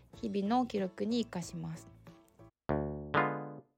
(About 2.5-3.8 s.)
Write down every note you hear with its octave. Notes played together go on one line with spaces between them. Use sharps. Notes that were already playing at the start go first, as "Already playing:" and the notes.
D2
D3 G#3 B3 F4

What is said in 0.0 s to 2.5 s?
日々の記録に生かします、